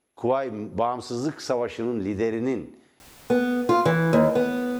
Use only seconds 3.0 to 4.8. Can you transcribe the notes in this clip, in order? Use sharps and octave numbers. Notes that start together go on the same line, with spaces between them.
B3
F4
E3
D#2
B3